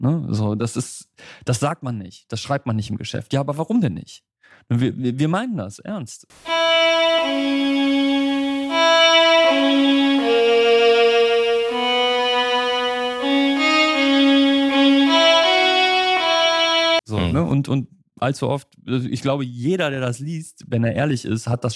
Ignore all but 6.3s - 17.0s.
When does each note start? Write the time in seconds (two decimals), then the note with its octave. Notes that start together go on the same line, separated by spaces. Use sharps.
6.47 E4
7.22 C#4
8.71 E4
9.46 C#4
10.21 A#3
11.71 B3
13.21 C#4
13.58 D#4
13.95 C#4
14.70 C#4
15.08 E4
15.45 F#4
16.20 E4